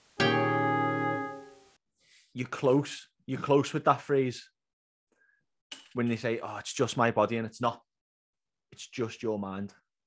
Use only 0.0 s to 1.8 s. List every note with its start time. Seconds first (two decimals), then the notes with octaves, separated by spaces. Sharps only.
0.20 A#2 D#3 C#4 G4 G#4 C#5 G5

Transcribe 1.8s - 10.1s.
You're close. You're close with that phrase. When they say, "Oh, it's just my body," and it's not. It's just your mind.